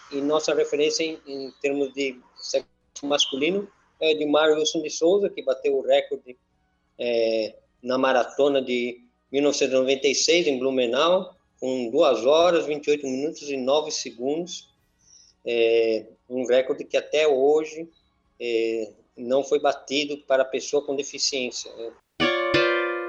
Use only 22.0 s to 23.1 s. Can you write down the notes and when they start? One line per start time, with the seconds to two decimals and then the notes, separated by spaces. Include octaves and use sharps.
22.20 F4 C#5 D5 F#5
22.54 F4 B4 C5 D5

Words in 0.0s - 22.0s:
e nossa referência em, em termos de sexo masculino é de Mário Wilson de Souza, que bateu o recorde é, na maratona de 1996 em Blumenau, com 2 horas, 28 minutos e 9 segundos. É, um recorde que até hoje é, não foi batido para pessoa com deficiência.